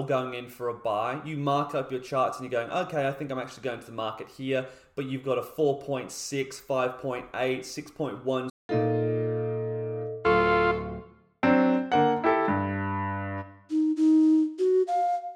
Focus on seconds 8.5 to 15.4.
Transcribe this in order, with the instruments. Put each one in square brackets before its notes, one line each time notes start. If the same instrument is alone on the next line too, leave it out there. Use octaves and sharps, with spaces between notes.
[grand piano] A#2 D#4 F4 [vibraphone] A4 D#5
[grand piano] D1 C#6 [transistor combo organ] F4 [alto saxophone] A4
[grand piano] F#3 C4 D4
D3 A#3 F#5
E4 G4 A4
G2
[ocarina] D#4
D#4
F#4
F5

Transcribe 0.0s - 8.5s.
going in for a buy, you mark up your charts and you're going, okay, I think I'm actually going to the market here, but you've got a 4.6, 5.8, 6.1